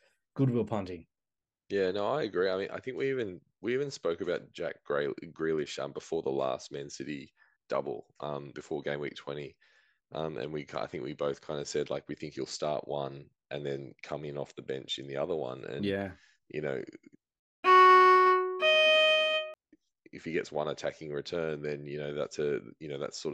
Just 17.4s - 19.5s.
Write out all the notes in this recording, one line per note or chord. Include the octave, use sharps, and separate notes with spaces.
F#4
D#5